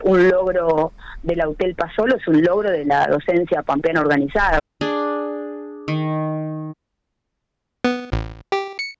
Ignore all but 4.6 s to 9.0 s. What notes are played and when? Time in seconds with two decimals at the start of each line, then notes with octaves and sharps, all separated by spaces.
4.81 D4 G#4
5.88 D#3
7.84 B3
8.12 A1
8.52 G4
8.79 C#7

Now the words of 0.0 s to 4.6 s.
un logro de la UTELPA solo, es un logro de la docencia pampeana organizada.